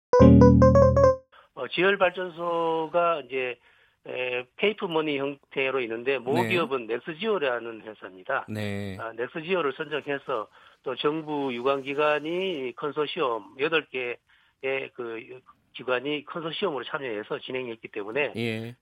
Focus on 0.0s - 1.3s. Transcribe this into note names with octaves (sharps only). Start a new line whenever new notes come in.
B4
E2 B2 G3 A#3 C#4 C5
B4
C5
C#5
C5
C#5
C5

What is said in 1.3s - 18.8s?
어, 지열 발전소가 이제 에, 페이퍼컴퍼니 형태로 있는데 모기업은 네. 넥스지오라는 회사입니다. 네. 아, 넥스지오를 선정해서 또 정부 유관기관이 컨소시엄 8개의 그 기관이 컨소시엄으로 참여해서 진행했기 때문에 예.